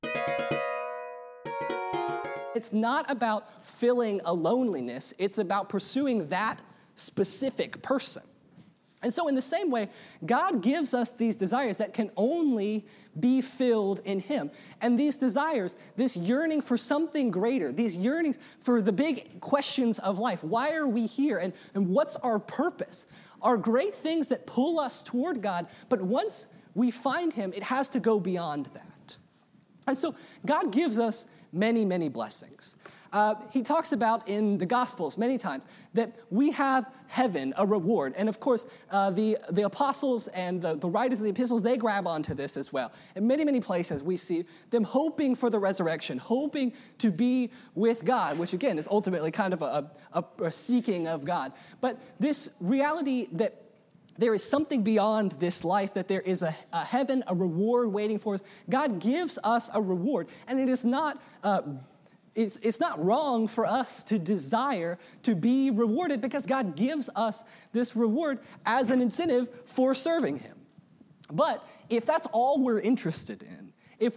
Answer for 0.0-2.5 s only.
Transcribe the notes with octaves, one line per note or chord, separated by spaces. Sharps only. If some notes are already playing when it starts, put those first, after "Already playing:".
B4 D#5
C#5 F5
D#5 F#5
C#5 F5
B4 D#5
A#4 C#5
B4
F#4 A#4
F4 G#4
F#4 A#4
C#5 F5
C#5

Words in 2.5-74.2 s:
it's not about filling a loneliness, it's about pursuing that specific person. And so, in the same way, God gives us these desires that can only be filled in Him. And these desires, this yearning for something greater, these yearnings for the big questions of life why are we here and, and what's our purpose are great things that pull us toward God. But once we find Him, it has to go beyond that. And so, God gives us many, many blessings. Uh, he talks about in the Gospels many times that we have heaven, a reward. And of course, uh, the, the apostles and the, the writers of the epistles, they grab onto this as well. In many, many places, we see them hoping for the resurrection, hoping to be with God, which again is ultimately kind of a, a, a seeking of God. But this reality that there is something beyond this life, that there is a, a, heaven, a reward waiting for us. God gives us a reward, and it is not. Uh, it's, it's not wrong for us to desire to be rewarded because God gives us this reward as an incentive for serving Him. But if that's all we're interested in, if